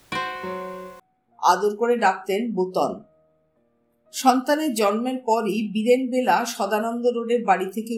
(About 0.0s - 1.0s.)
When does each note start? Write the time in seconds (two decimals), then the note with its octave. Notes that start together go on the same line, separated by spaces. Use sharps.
0.12 F#4 C5 D7
0.43 F#3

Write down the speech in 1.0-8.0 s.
আদর করে ডাকতেন বোতন। সন্তানের জন্মের পরই বীরেন বেলা সদানন্দ রোডের বাড়ি থেকে